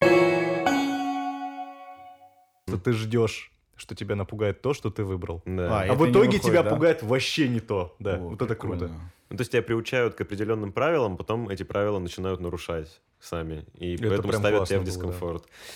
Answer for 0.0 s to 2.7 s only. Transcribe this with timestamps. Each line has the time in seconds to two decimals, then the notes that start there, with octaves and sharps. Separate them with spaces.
0.02 A#2 E3 F#3 C#5
0.66 C#4 F#5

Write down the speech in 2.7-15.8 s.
что ты ждешь, что тебя напугает то, что ты выбрал. Да. А, А в это итоге выходит, тебя да? пугает вообще не то. Да, О, вот это круто. Ну, то есть тебя приучают к определенным правилам, потом эти правила начинают нарушать сами. И Это поэтому ставят тебя в было, да. дискомфорт.